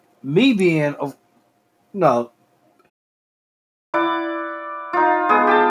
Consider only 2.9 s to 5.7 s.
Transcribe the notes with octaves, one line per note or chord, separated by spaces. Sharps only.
E4 D5 F#5 D6
D#4 F4
G#3 B3 G#4 D#6
G4 G5 A5